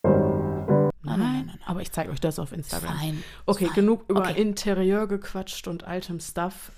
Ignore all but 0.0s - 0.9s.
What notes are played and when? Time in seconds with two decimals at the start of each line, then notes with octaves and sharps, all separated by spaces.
0.04 G#1 F#2 D#3 G3 A#4 C5
0.68 D3 G3 B4